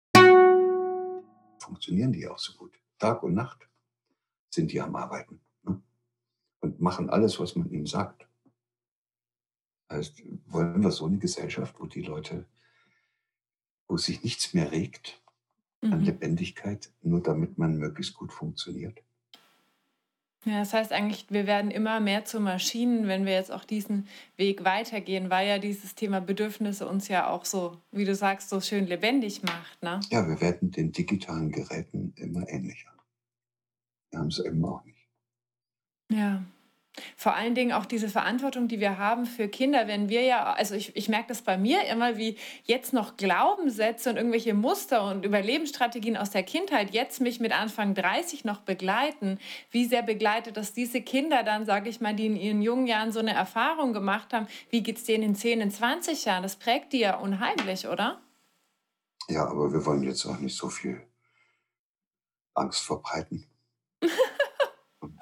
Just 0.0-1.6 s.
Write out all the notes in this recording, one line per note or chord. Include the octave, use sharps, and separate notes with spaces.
F#4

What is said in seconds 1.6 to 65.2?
funktionieren die auch so gut. Tag und Nacht sind die am Arbeiten ne? und machen alles, was man ihnen sagt. Heißt, wollen wir so eine Gesellschaft, wo die Leute, wo sich nichts mehr regt an mhm. Lebendigkeit, nur damit man möglichst gut funktioniert? Ja, das heißt eigentlich, wir werden immer mehr zu Maschinen, wenn wir jetzt auch diesen Weg weitergehen, weil ja dieses Thema Bedürfnisse uns ja auch so, wie du sagst, so schön lebendig macht. Ne? Ja, wir werden den digitalen Geräten immer ähnlicher. Wir haben es eben auch nicht. Ja. Vor allen Dingen auch diese Verantwortung, die wir haben für Kinder, wenn wir ja, also ich, ich merke das bei mir immer, wie jetzt noch Glaubenssätze und irgendwelche Muster und Überlebensstrategien aus der Kindheit jetzt mich mit Anfang 30 noch begleiten. Wie sehr begleitet das diese Kinder dann, sage ich mal, die in ihren jungen Jahren so eine Erfahrung gemacht haben? Wie geht es denen in 10, in 20 Jahren? Das prägt die ja unheimlich, oder? Ja, aber wir wollen jetzt auch nicht so viel Angst verbreiten. Und